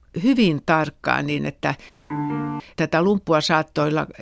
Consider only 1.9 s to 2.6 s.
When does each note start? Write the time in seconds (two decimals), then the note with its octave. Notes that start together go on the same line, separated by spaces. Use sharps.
2.10 D3
2.30 A#3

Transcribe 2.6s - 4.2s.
tätä lumppua saattoi olla